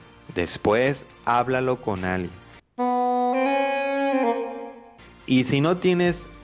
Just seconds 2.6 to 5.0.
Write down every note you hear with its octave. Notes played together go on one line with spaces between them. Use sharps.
B3
C4
C#4
C4
A#3